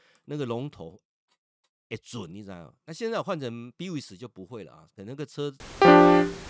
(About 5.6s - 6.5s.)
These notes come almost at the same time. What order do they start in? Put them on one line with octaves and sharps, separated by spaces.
G4 F3 D4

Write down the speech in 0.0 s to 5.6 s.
那个龙头也准，你知道吗？那现在换成 Biwis 就不会了啊，跟那个车